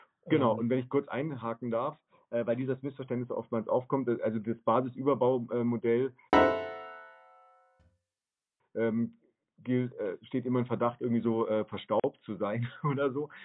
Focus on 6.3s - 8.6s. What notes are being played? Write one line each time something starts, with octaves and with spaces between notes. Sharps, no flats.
A4 C5 E5 F#5 A#5 B5